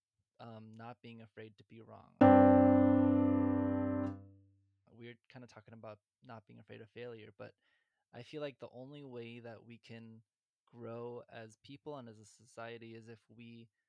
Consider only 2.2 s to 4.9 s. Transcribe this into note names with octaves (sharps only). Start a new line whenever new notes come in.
G2 C4 D4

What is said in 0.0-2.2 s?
um, not being afraid to be wrong.